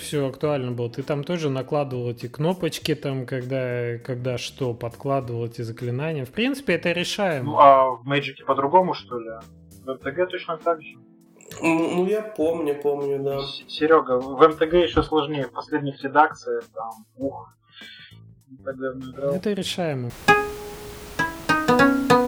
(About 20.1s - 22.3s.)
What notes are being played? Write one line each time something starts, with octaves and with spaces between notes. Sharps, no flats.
G#4
E4
D#4
B3
C#4
B3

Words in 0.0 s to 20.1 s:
все актуально было. Ты там тоже накладывал эти кнопочки там когда когда что подкладывал эти заклинания. В принципе это решаемо. Ну а в Magic по-другому что ли? В МТГ точно так же ну, я помню, помню, да. Серега, в МТГ еще сложнее. В последних редакциях там, ух, это решаемый